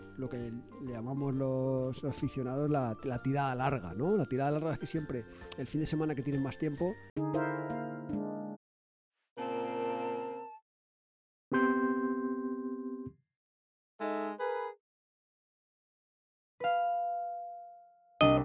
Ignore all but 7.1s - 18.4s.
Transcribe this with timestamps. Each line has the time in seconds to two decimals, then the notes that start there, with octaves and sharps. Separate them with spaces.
7.17 D3 D#4 G#4
7.34 D#4 E4 A#4 C5 E5 F5
7.70 A#3 F5
8.09 G#3 D4
9.38 A#2 C#3 A#3 C4 A#4 A5
11.52 B3 C4 G4 C6 G6
14.00 G#3 D#4 A4 D#5 E5
14.39 G#4 A#4 B4
16.60 B4 F5
18.21 C2 D4 D#5